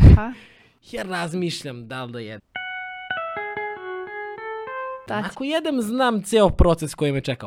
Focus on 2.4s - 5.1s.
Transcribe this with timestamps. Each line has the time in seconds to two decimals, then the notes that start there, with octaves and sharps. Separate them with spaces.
2.56 F#5
3.11 F#5
3.17 E5
3.37 G#4
3.57 G#4
3.77 F#4
4.07 G#4
4.38 A4
4.67 C5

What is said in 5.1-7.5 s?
Da. Ako jedem, znam ceo proces koji me čeka.